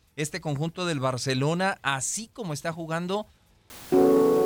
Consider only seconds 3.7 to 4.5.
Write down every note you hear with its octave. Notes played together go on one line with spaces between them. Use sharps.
E2 C#3 F#3 B3 C#4 F#4 A4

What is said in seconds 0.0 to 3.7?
este conjunto del Barcelona, así como está jugando,